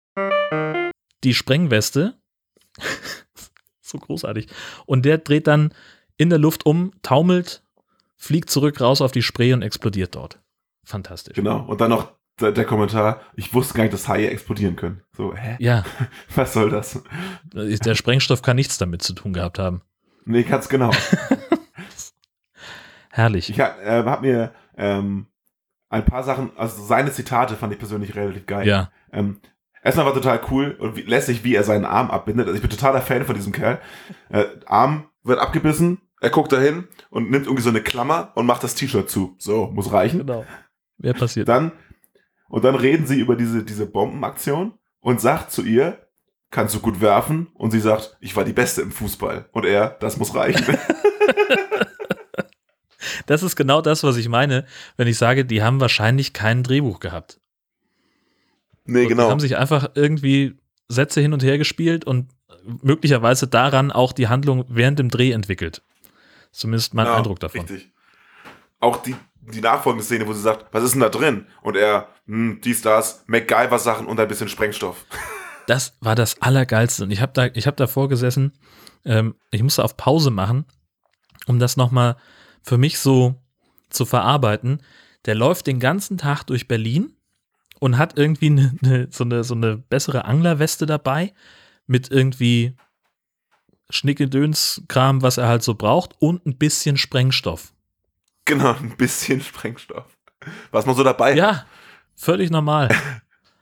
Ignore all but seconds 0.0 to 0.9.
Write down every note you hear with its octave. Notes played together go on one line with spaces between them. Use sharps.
G3
D5
D#3
F4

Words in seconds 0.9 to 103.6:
die Sprengweste. so großartig. Und der dreht dann in der Luft um, taumelt, fliegt zurück raus auf die Spree und explodiert dort. Fantastisch. Genau. Und dann noch der, Kommentar, ich wusste gar nicht, dass Haie explodieren können. So, hä? Ja, Was soll das? der Sprengstoff kann nichts damit zu tun gehabt haben. Nee, ganz genau. Herrlich. Ich habe äh, hab mir ähm, ein paar Sachen, also seine Zitate fand ich persönlich relativ geil. Ja, Ähm, erstmal war total cool und wie, lässig, wie er seinen Arm abbindet. Also ich bin totaler Fan von diesem Kerl. Äh, Arm wird abgebissen, er guckt dahin und nimmt irgendwie so eine Klammer und macht das T-Shirt zu. So, muss reichen. genau. Wer passiert? Dann, und dann reden sie über diese, diese Bombenaktion und sagt zu ihr, kannst du gut werfen? Und sie sagt, ich war die Beste im Fußball. Und er, das muss reichen. Das ist genau das, was ich meine, wenn ich sage, die haben wahrscheinlich kein Drehbuch gehabt. nee, Und Die genau. haben sich einfach irgendwie Sätze hin und her gespielt und möglicherweise daran auch die Handlung während dem Dreh entwickelt. Zumindest mein Ja, Eindruck davon. Richtig. Auch die, die nachfolgende Szene, wo sie sagt, was ist denn da drin? Und er, hm, dies, das, MacGyver-Sachen und ein bisschen Sprengstoff. Das war das Allergeilste. Und ich habe da, hab davor gesessen, ähm, ich musste auf Pause machen, um das nochmal für mich so zu verarbeiten. Der läuft den ganzen Tag durch Berlin und hat irgendwie eine, eine, so, eine, so eine bessere Anglerweste dabei mit irgendwie Schnickedöns-Kram, was er halt so braucht und ein bisschen Sprengstoff. Genau, ein bisschen Sprengstoff. Was man so dabei hat. Ja, völlig normal.